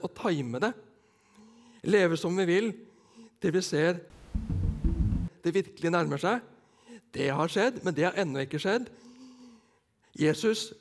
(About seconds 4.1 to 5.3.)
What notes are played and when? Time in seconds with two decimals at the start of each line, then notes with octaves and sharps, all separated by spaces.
4.35 A3
4.50 F#1 A3
4.63 D3 A3
4.84 E2 E4
4.99 G#2 G#3
5.12 D#3 F3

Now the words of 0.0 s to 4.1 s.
og time det leve som vi vil til vi ser